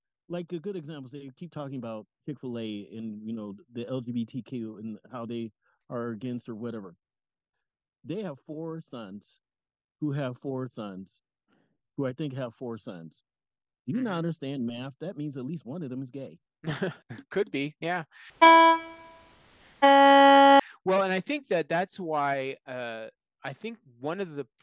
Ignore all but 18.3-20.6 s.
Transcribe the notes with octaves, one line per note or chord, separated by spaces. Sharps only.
E4
C#4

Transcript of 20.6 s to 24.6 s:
Well, and I think that that's why uh, I think one of the,